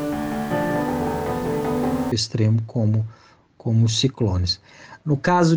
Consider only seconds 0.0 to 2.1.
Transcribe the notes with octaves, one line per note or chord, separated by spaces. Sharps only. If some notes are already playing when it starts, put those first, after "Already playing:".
Already playing: D3 D4
D2
D2
F3 D4
D3
B3
E2
A3
E2
F3 B3
D3 A3
E2 B3
E2 C4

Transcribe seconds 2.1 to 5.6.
extremo como, como os ciclones. No caso